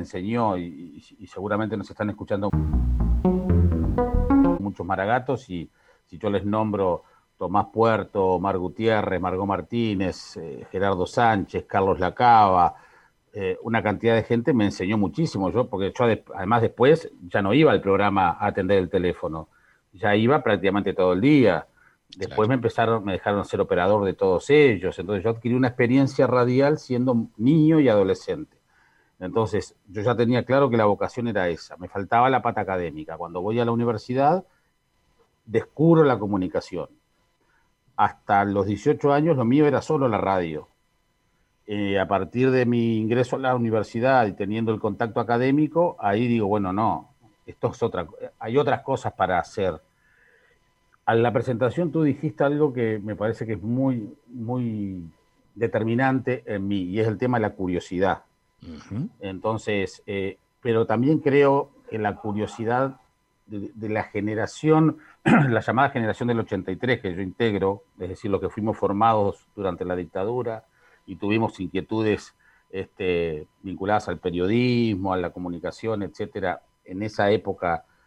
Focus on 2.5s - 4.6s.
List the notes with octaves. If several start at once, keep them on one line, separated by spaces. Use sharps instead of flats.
D#2
B1
A#1
F#3
F2
E2
G#1
B3
D#1
C#4
F3